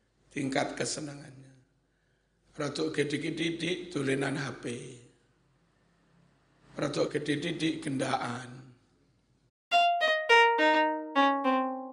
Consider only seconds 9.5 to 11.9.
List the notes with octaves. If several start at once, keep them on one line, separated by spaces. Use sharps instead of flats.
F5
D#5
A#4
D#4
C#4
C4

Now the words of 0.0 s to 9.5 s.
Tingkat kesenangannya. Ratu gede-gede tulinan HP Ratu gede-gede gendaan.